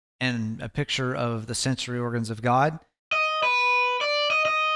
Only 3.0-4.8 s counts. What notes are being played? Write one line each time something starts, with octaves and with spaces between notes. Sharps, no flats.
D#5
B4
D5
D#5
D#5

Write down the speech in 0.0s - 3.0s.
and a picture of the sensory organs of God.